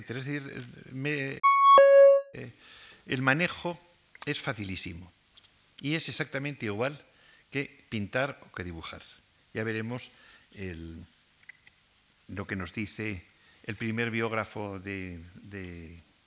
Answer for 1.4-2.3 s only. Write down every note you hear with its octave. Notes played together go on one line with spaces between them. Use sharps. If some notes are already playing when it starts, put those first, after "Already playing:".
C#6
C#5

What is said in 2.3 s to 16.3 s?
el manejo es facilísimo y es exactamente igual que pintar o que dibujar. Ya veremos lo que nos dice el primer biógrafo de,